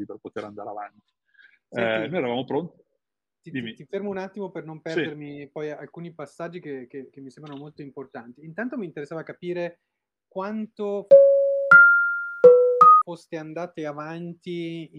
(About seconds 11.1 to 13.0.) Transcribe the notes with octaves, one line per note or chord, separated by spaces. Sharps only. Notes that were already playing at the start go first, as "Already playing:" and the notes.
C#5
F6
B4
D#6